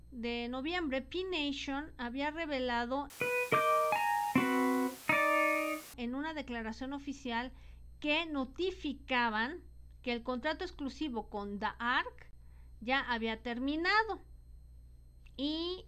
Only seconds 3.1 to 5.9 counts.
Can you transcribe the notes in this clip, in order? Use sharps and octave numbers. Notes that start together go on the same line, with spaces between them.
B4
A#4 D#5 D6 G6
G#5 A#5
C4 F#4 B4
D#4 D5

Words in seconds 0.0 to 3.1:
de noviembre, P-Nation había revelado